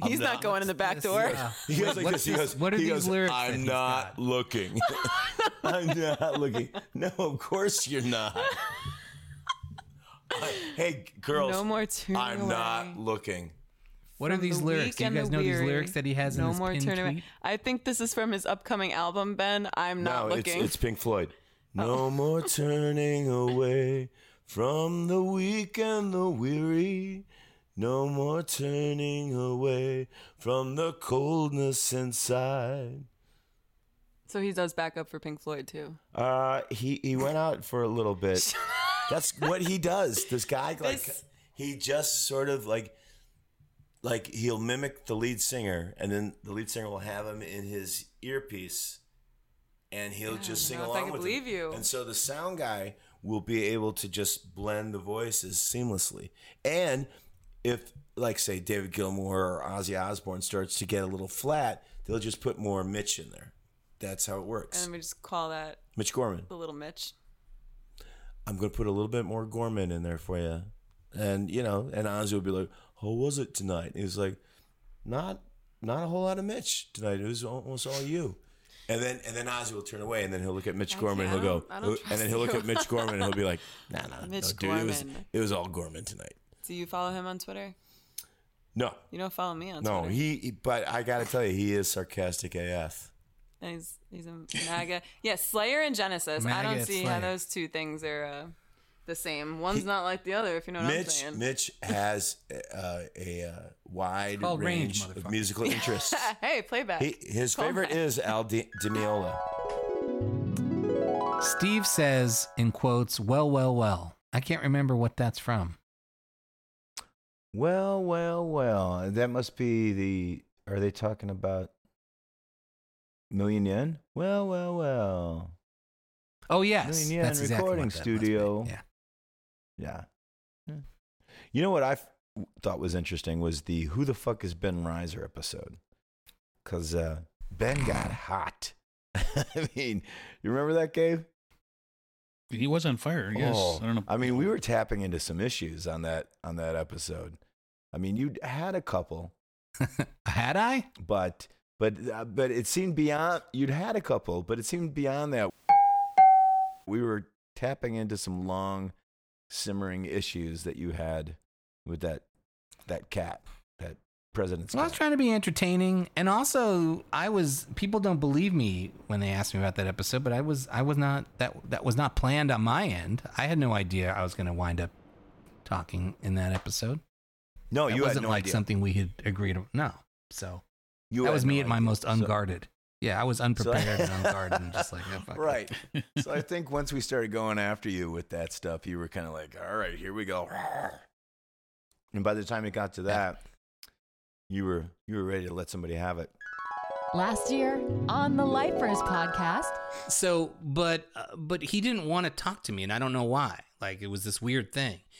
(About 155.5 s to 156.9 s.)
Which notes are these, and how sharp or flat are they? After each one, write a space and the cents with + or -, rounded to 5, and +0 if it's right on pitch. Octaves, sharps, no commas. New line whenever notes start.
G5 +45
G5 -45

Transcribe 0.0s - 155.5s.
I'm He's not, going in the back door. He goes like What's this. He this- goes. what are he these goes, lyrics I'm he's not looking. I'm not looking. No, of course you're not. I- hey, girls. No more turning I'm away. not looking. What are these the lyrics? Do you guys the know these lyrics that he has in no his more pinned turning away. tweet? I think this is from his upcoming album, Ben. I'm not no, looking. Oh. It's, it's Pink Floyd. No more turning away from the weak and the weary. No more turning away from the coldness inside. so he does backup for Pink Floyd too. Uh, he he went out for a little bit. That's what he does. This guy like This- he just sort of like like he'll mimic the lead singer, and then the lead singer will have him in his earpiece, and he'll just sing if I along can with believe him. you. And so the sound guy will be able to just blend the voices seamlessly. And if like say David Gilmour or Ozzy Osbourne starts to get a little flat, they'll just put more Mitch in there. That's how it works. And we just call that Mitch Gorman. the little Mitch. I'm going to put a little bit more Gorman in there for you. And, you know, and Ozzy will be like, how was it tonight? And he was like, not, not a whole lot of Mitch tonight. It was almost all you. And then, and then Ozzy will turn away and then he'll look at Mitch Gorman and he'll go, I don't- I don't and then he'll look trust at Mitch. Gorman and he'll be like, nah, nah, Mitch no, dude, it was, Gorman. it was all Gorman tonight. Do you follow him on Twitter? No, You don't follow me on no, Twitter. he, he- but I got to tell you, he is sarcastic AF. And he's he's a MAGA. yeah, Slayer and Genesis. I don't and see how those two things are uh, the same. One's not like the other. If you know what I'm Mitch, saying. Mitch has uh, a uh, wide range, range, of musical interests. hey, playback. He, his Call favorite back. is Al Di, Demiola. Steve says, in quotes, well, well, well. I can't remember what that's from. Well, well, well. That must be the. Are they talking about Million Yen? Well, well, well. Oh, yes. Million Yen That's exactly recording what that must be. studio. Yeah. Yeah. Yeah. You know what I f- thought was interesting was the "Who the fuck is Ben Reiser" episode, because uh, Ben got hot. I mean, you remember that, Gabe? He was on fire. Yes. Oh, I don't know. I mean, we were tapping into some issues on that on that episode. I mean, you had a couple. had I? But but uh, but it seemed beyond. You'd had a couple, but it seemed beyond that.